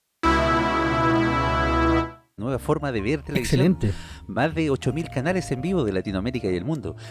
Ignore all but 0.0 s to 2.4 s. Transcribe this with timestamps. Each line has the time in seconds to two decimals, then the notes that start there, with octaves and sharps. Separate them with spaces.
0.23 C#2 B2 E4